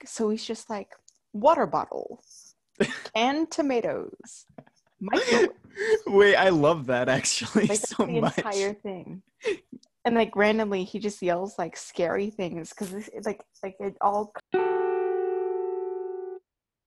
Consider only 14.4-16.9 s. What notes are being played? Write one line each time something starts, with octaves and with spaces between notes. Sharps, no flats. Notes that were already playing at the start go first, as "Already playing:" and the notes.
F#4 G4 A4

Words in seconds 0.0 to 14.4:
So he's just like water bottle and tomatoes. Microwave. Wait, I love that actually Like so that's the much. entire thing. And like randomly, he just yells like scary things because like like it all it